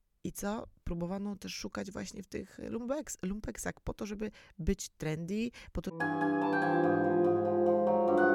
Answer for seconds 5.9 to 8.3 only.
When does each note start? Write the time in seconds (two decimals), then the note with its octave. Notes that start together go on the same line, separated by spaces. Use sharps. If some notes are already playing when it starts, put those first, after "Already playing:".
Already playing: E3
6.00 G2 G#5
6.21 G2 G#5
6.41 E3 A5
6.53 G5
6.62 F3 G#5
6.84 G#2
7.04 F3
7.24 G#2
7.45 F3
7.66 F3
7.87 F#3
8.08 G2
8.17 F#5